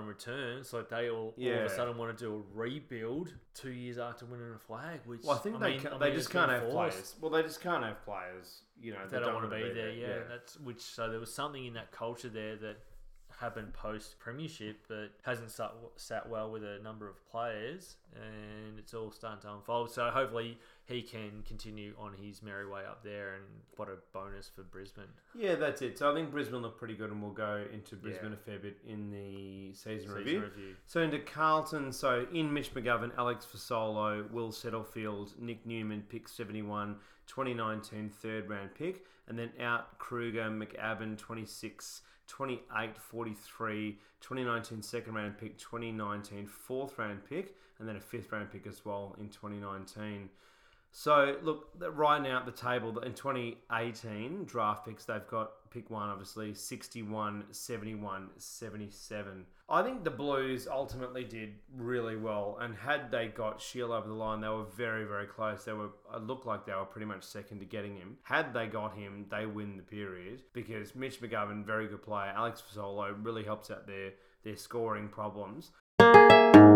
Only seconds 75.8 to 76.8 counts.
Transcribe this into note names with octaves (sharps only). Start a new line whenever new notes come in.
A#3
G#4
E5
G#2